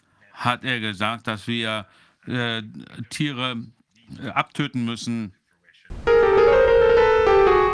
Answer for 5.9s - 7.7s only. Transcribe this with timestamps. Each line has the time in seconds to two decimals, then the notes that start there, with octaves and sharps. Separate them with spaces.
6.07 G#4 A#4
6.23 G4 A4
6.33 A4
6.37 G#4 A#4
6.47 C#5
6.52 A#4 C5
6.67 A#4 C5
6.81 A4
6.90 A#4
6.97 A4 B4
7.26 G4 A4
7.46 F#4 G#4